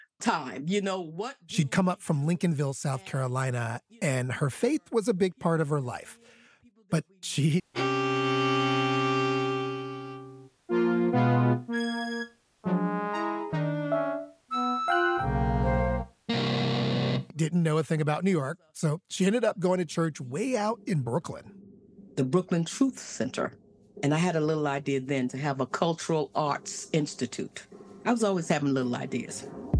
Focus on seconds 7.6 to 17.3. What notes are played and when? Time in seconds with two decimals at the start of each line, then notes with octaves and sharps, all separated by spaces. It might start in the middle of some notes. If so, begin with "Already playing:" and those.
7.75 C3 C#4 G4
10.69 F3 A#3 F4
11.11 B2 G#3 B3 F4
11.68 A#3 G#6
12.66 F3 F#3 G#3 D4
13.13 E4 G#4 A#5
13.52 D#3 D4 D#4
13.92 C#4 E5
14.51 B3 E6
14.88 F4 F5 G5 F#6
15.19 B1 C#3 A#3 G5
15.63 C5
16.29 C2 A#3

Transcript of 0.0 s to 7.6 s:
time. You know what? She'd come up from Lincolnville, South Carolina, and her faith was a big part of her life. But she